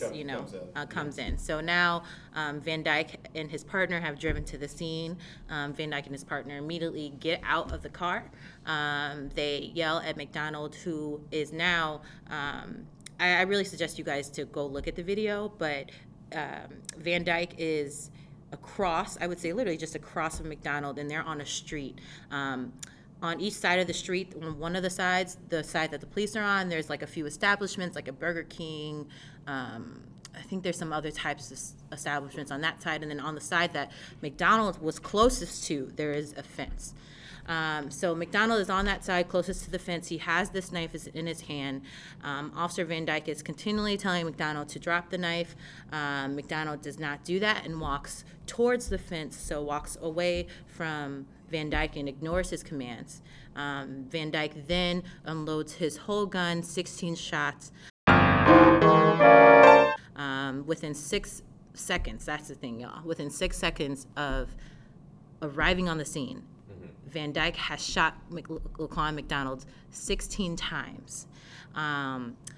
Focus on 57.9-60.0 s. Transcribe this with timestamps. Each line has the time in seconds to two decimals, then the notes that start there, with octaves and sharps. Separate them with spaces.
58.07 G1 F2 F6
58.46 G1 D#2 D#4 E4 C5 C6
58.82 D#3 E3 G#3 G#4 C#6
59.20 D2 C#4 A#4 D5 F5 D6
59.63 C5 A5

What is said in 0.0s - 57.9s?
Come- you know, comes in. uh, comes in. So now um, Van Dyke and his partner have driven to the scene. Um, Van Dyke and his partner immediately get out of the car. Um, they yell at McDonald, who is now. Um, I, I really suggest you guys to go look at the video, but um, Van Dyke is across, I would say literally just across from McDonald, and they're on a street. Um, on each side of the street, on one of the sides, the side that the police are on, there's like a few establishments, like a Burger King. Um, I think there's some other types of establishments on that side, and then on the side that McDonald's was closest to, there is a fence. Um, so McDonald is on that side closest to the fence. He has this knife is in his hand. Um, Officer Van Dyke is continually telling McDonald to drop the knife. Um, McDonald does not do that and walks towards the fence, so walks away from Van Dyke and ignores his commands. Um, Van Dyke then unloads his whole gun, 16 shots,